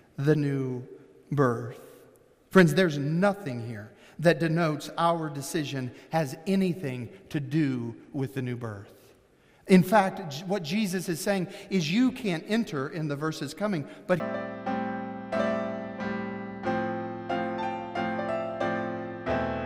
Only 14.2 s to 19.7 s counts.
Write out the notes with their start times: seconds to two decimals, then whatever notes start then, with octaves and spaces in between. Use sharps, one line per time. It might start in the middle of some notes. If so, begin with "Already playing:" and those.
Already playing: A2 G3 C4 D5 E5
14.34 D5
14.66 A2 G3 C4
15.32 A2 G3 C4 E5
15.39 D5
15.46 E5
15.98 A2 G3 C4
16.63 A2 F3 C4
17.29 A2 F3 C4 F5
17.58 A5
17.63 G5
17.95 A2 F3 C4 F5
18.19 D5
18.29 E5
18.60 A2 F3 C4 D5
19.26 E2 B2 A3 C4 E5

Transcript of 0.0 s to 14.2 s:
the new birth. Friends, there's nothing here that denotes our decision has anything to do with the new birth. In fact, what Jesus is saying is you can't enter in the verses coming, but